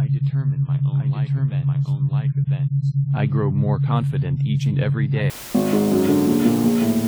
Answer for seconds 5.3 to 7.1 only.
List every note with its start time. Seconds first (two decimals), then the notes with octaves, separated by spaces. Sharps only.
5.54 G#1
5.73 G#2
5.92 F#2
6.09 D3
6.27 A#1
6.45 A#2
6.64 A#1
6.81 A2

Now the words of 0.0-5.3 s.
I determine my own I life events. my own life events. I grow more confident each and every day.